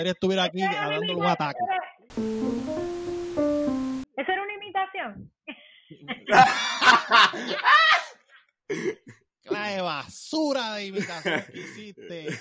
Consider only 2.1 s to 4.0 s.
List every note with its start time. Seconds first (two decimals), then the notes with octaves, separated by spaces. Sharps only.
2.17 A3
2.42 C4
2.47 A#3
2.57 C4
2.67 D#4
2.77 F4
3.07 F4
3.37 D4
3.67 C4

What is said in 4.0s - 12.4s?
Eso era una imitación. Clase de basura de imitación que hiciste.